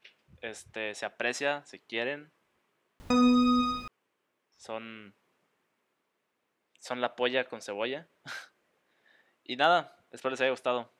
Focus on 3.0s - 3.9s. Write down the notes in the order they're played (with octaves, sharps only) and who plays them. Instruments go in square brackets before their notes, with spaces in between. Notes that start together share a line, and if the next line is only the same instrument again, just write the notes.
[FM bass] B3 [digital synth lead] D#6